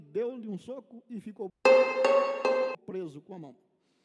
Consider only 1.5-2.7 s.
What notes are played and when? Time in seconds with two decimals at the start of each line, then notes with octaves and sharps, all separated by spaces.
1.65 C5
2.05 C#5
2.45 C5